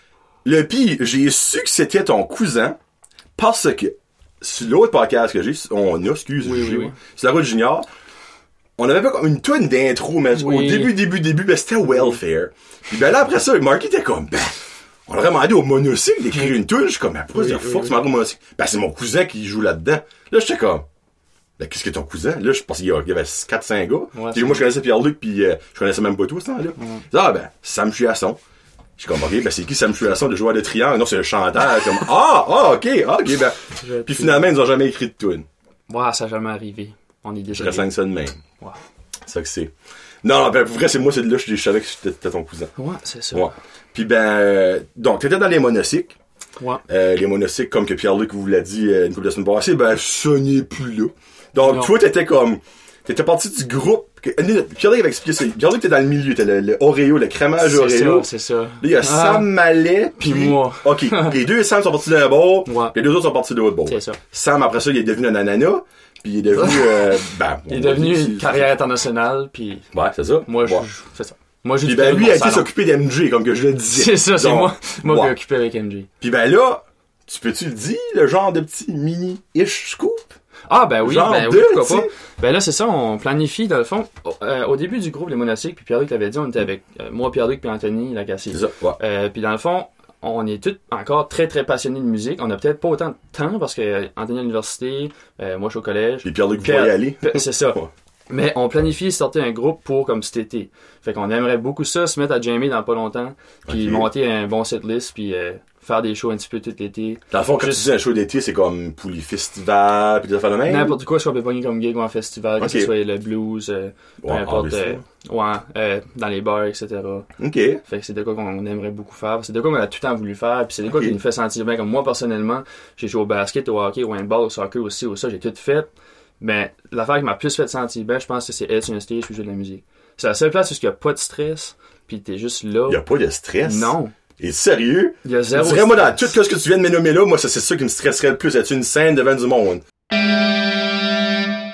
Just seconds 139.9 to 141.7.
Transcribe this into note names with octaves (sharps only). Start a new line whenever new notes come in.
G3 G#3 E5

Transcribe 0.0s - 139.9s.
le pire, j'ai su que c'était ton cousin parce que sur l'autre podcast que j'ai, on a, excuse, Oui, j'ai- oui, oui. sur la route junior, on avait pas comme une tonne d'intro, mais au début, début, début, ben, c'était welfare. Puis ben là, après ça, Marky était comme, ben, on aurait demandé au monocycle d'écrire une tune. Je suis comme, mais pourquoi Oui, oui, oui. tu au monocycle? Ben, c'est mon cousin qui joue là-dedans. Là, j'étais comme, ben, qu'est-ce que ton cousin? Là, je pensais qu'il y avait- il y avait 4-5 gars. Ouais, Puis moi, je connaissais Pierre-Luc, puis euh, je connaissais même pas tout, ce temps-là. Ah, ben, Sam Chuasson. Je suis comme, ok, ben, c'est qui Sam Chuasson, le joueur de triangle? Non, c'est un chanteur. comme, ah, ah, ok, ah, ok, ben. Je- Puis finalement, ils nous ont jamais écrit de tune. Ouais, ça n'a jamais arrivé. On est Je désolé. ressens ça de même. C'est ça que c'est. Non, ben, pour vrai, c'est moi, c'est là, je je savais que c'était ton cousin. Ouais, c'est ça. Ouais. Puis ben, euh, donc, t'étais dans les monocycles. Ouais. Euh, les monocycles, comme que Pierre-Luc vous l'a dit euh, une couple de semaines passées, ben, ça n'est plus là. Donc, Non. toi, t'étais comme, t'étais parti du groupe. que- Pierre-Luc avait expliqué ça. Pierre-Luc, t'es dans le milieu, t'es le, le Oreo, le crémage C'est Oreo. ça, c'est ça. Là, il y a Ah, Sam Mallet. Puis moi. OK. Les deux Sam sont partis d'un bord. Ouais. Les deux autres sont partis de l'autre bord. C'est ça. Sam, après ça, il est devenu un ananas. Puis il est devenu, euh, ben, Il est devenu une c'est- carrière internationale, puis Ouais, c'est ça. moi, Ouais. je- c'est ça. Moi, j'ai Puis ben, lui, a été s'occuper d'MJ, comme que je le disais. C'est ça, c'est Donc, moi. Moi, ouais. qui occupé avec MJ. Puis ben là, tu peux-tu le dire, le genre de petit mini-ish scoop? Ah, ben oui, Genre ben oui, pourquoi pas. Ben là, c'est ça, on planifie, dans le fond. Au- euh, au début du groupe, les monastiques, puis Pierre-Luc l'avait dit, on était avec euh, moi, Pierre-Luc, puis Anthony Lagacé. C'est ça, ouais. Euh, puis dans le fond, on est tous encore très très passionnés de musique. On a peut-être pas autant de temps parce que Anthony à l'université, euh, moi je suis au collège. Puis Pierre-Luc, Pierre- voyez aller. Pe- C'est ça. Mais on planifie de sortir un groupe pour comme cet été. Fait qu'on aimerait beaucoup ça, se mettre à jammer dans pas longtemps, puis monter un bon setlist, puis euh, faire des shows un petit peu tout l'été. Dans le fond, quand Juste- tu dis un show d'été, c'est comme pour les festivals, puis des affaires de même? N'importe quoi, ce qu'on peut pogner comme gig ou en festival, que ce soit le blues, euh, peu importe, euh, ouais, dans les bars, etc. OK. Fait que c'est de quoi qu'on aimerait beaucoup faire. C'est de quoi qu'on a tout le temps voulu faire. Puis c'est de quoi qui nous fait sentir bien. Comme moi, personnellement, j'ai joué au basket, au hockey, au handball, au soccer aussi, ou ça, j'ai tout fait. Mais l'affaire qui m'a plus fait sentir bien, je pense que c'est être sur un stage puis jouer de la musique. C'est la seule place où il n'y a pas de stress, puis t'es juste là. Il y a pas de stress? Non. Et sérieux? Il y a zéro moi, dans tout ce que tu viens de me nommer là, moi, ça, c'est ça qui me stresserait le plus. Être une scène devant du monde?